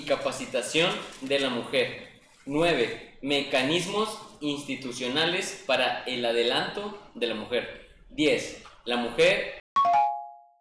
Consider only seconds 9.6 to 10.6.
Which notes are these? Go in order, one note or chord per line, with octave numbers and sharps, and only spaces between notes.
C#6
F5
G#5